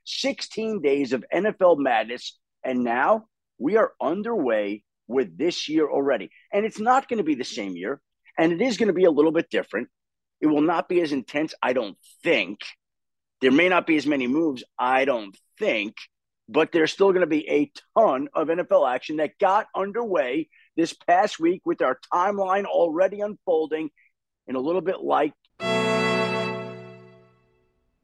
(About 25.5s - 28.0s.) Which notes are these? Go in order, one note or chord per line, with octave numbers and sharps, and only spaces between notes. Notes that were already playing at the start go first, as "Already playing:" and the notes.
B2 F#3 A3 E5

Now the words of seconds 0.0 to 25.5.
16 days of NFL madness and now we are underway with this year already. And it's not going to be the same year. And it is going to be a little bit different. It will not be as intense, I don't think. There may not be as many moves, I don't think. But there's still going to be a ton of NFL action that got underway this past week with our timeline already unfolding in a little bit like